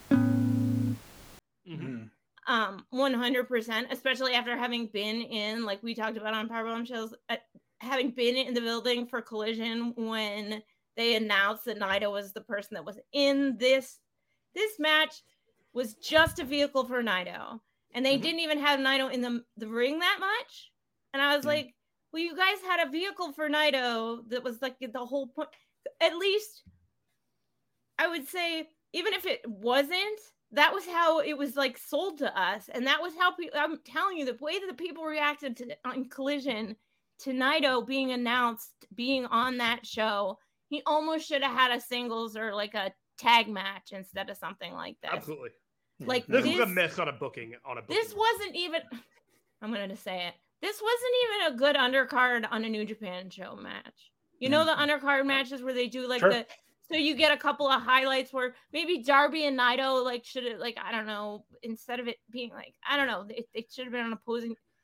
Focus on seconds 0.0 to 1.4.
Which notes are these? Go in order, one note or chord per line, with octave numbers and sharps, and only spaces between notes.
A2 B3 C#4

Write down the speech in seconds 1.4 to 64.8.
Mm-hmm. Um, 100%, especially after having been in, like we talked about on Powerbomb shows, uh, having been in the building for Collision when they announced that Naito was the person that was in this this match was just a vehicle for Naito. And they mm-hmm. didn't even have Naito in the, the ring that much. And I was mm-hmm. like, well, you guys had a vehicle for Naito that was like the whole point. At least I would say, even if it wasn't, that was how it was like sold to us. And that was how pe- I'm telling you the way that the people reacted to on collision to Naito being announced, being on that show he almost should have had a singles or like a tag match instead of something like this. Absolutely. Like this, this was a mess on a booking on a booking. This wasn't even I'm gonna say it. This wasn't even a good undercard on a New Japan show match. You know the mm-hmm. undercard matches where they do like sure. the so you get a couple of highlights where maybe Darby and Naito like should have like I don't know instead of it being like I don't know it, it should have been an opposing.